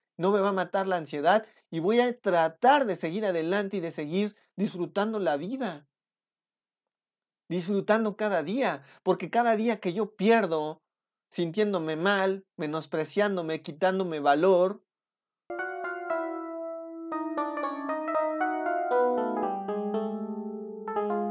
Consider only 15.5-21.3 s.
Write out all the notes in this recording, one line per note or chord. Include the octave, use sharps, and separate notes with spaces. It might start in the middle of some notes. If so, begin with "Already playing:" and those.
Already playing: F4 D5 F5
F#4 F#5
F4 F5
E4 E5
D#4 D#5
D4 D5
D5
C#4 C#5
D#4 D#5
E5
D#4 D#5
F#4 F#5
F4 F5
B3 B4
A3 A4
G#4
G3 G4
G#3 G#4
A3 A4
A4
G#3 G#4
F4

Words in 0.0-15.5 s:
no me va a matar la ansiedad y voy a tratar de seguir adelante y de seguir disfrutando la vida. Disfrutando cada día, porque cada día que yo pierdo, sintiéndome mal, menospreciándome, quitándome valor,